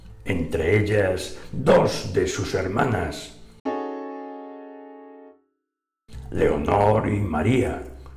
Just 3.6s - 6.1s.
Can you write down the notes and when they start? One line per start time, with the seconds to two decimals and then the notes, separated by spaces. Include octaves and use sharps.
3.65 C#4 D#4 F#4 G#4 A4